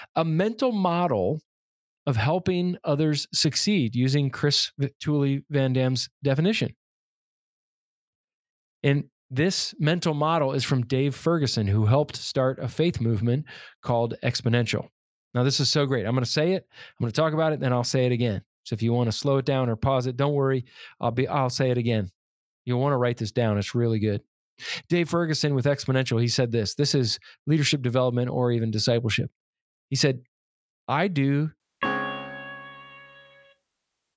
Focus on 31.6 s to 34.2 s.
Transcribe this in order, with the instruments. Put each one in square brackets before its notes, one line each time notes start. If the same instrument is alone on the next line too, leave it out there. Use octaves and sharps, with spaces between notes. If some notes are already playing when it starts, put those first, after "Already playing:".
[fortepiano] C#2 G#3 C4 [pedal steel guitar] C#5